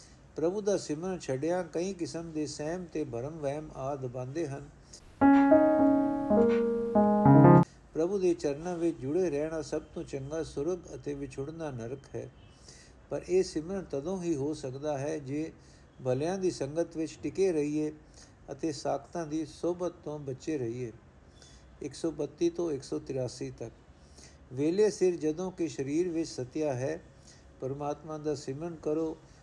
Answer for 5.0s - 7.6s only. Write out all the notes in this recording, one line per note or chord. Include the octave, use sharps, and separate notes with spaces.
C#4
D#4
C#4
G#3
A#3
G#3
C#3
D#3
F3